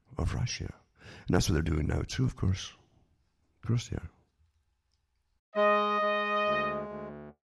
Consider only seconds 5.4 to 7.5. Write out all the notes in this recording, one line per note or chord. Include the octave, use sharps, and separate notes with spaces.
G#3 D#5
G#3
D2
D2